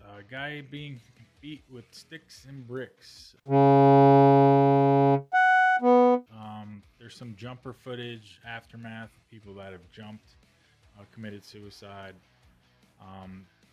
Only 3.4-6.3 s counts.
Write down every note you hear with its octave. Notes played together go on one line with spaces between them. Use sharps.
C#3
F#5
B3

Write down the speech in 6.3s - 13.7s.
Um, there's some jumper footage, aftermath, people that have jumped, uh, committed suicide. Um,